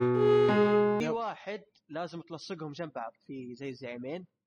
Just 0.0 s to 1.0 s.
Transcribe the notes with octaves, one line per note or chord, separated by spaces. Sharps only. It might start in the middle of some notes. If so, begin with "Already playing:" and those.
Already playing: B2
G#4
G#3